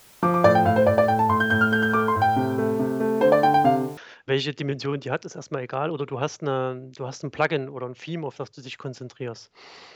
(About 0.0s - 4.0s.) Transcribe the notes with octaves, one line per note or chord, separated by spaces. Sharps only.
F3 D6
D6
A2 D5
G5
A2 F5
C5
A2 D5
D5
A2 G5
A5
A2 C6
G6
A2 G6
F6
A3 G6
G6
A3 D6
C6
A2
G5
C3
A3
C3
A3
D3 C5
D5
D3 G5
G5
C3 F5